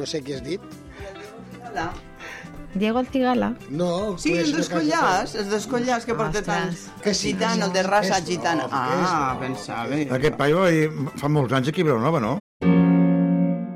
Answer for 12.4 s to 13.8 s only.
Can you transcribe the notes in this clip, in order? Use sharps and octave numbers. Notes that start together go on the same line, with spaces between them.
F3 F#3 A#3 C#4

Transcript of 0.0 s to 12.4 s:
no sé què has dit. Diego El Cigala. No, Sí, pues, el descollàs, el descollàs que porta tant... Que sí, gitano, el de és raça broma, gitana. és Ah, broma. pensava. Aquest paio fa molts anys aquí a Vilanova, no?